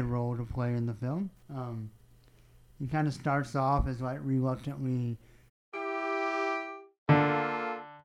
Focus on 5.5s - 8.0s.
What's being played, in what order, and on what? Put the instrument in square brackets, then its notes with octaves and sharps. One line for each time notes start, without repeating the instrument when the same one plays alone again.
[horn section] E4 G4
[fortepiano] D3 [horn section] A#3 F4 A4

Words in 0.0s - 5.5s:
role to play in the film. Um, he kind of starts off as like reluctantly,